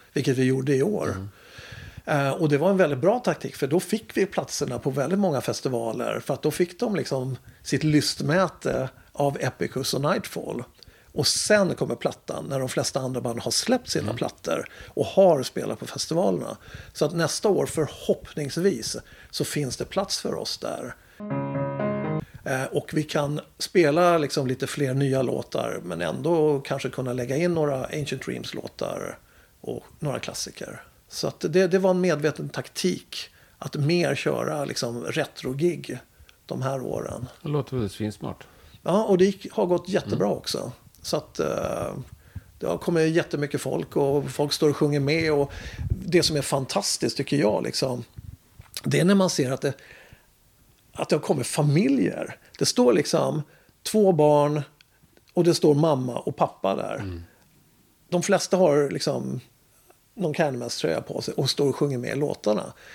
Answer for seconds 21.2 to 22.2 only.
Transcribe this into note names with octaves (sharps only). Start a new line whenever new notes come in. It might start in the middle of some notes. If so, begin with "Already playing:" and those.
Already playing: G#3
C#3
C#3
G#3
D#3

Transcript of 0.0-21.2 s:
Vilket vi gjorde i år. Eh, och det var en väldigt bra taktik. För då fick vi platserna på väldigt många festivaler. För att då fick de liksom sitt lystmäte av Epicus och Nightfall. Och sen kommer plattan när de flesta andra band har släppt sina plattor och har spelat på festivalerna. Så att nästa år förhoppningsvis så finns det plats för oss där.